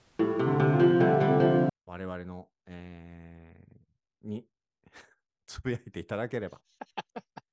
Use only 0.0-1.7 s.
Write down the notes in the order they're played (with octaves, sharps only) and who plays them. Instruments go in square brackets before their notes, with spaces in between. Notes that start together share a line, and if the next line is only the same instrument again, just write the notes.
[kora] A2 [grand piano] G3
[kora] C3
[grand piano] D3
[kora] C3
[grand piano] F4
[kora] F3
[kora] D3 G3 [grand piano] A3
[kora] D3 G3
[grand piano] C3
[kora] F3
[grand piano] F4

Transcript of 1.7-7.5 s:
我々の、えーにつぶやいていただければ